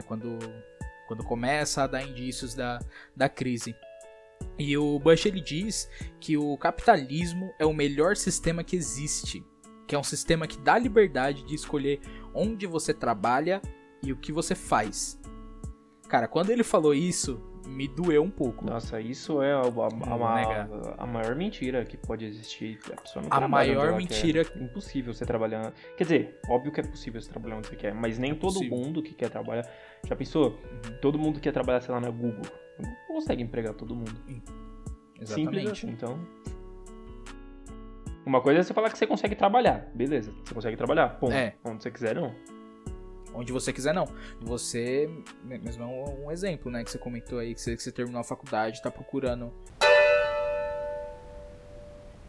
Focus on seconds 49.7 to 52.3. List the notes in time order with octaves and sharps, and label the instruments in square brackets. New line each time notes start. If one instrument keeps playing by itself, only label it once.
[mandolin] B4 D5 A5 E6